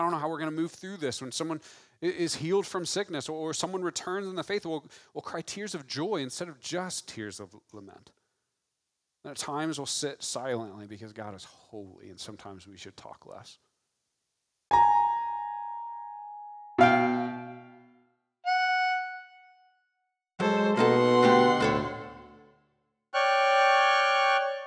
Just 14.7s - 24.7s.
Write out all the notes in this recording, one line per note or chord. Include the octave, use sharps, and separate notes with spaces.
G#5 A#5
B2 F5 G5
F#5
F#3 G#3 A4 C5
B2 A#3 D#4 A4 F#5 C6
D3 A3 G4
D2 A2 A4 C#5
C#5 D5 G5 C#6 F6 F#6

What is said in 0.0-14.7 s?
don't know how we're going to move through this. When someone is healed from sickness or, or someone returns in the faith, we'll, we'll cry tears of joy instead of just tears of lament. And at times we'll sit silently because God is holy, and sometimes we should talk less.